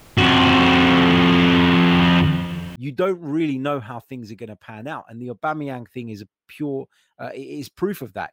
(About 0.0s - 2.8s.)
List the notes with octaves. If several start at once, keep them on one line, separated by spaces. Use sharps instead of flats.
F2 F#4